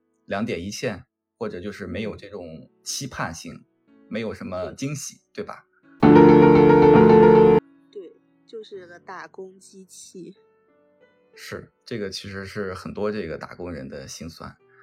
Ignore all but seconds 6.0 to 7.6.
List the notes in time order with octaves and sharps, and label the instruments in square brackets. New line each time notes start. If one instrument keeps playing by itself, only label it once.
[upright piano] D2 D3 F3 A4
A#4
A4
A#4
A4
A#4
A4
D2 D3 F3 A#4
A4
A#4
A4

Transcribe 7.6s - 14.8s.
对，就是个打工机器。是这个，其实是很多这个打工人的心酸。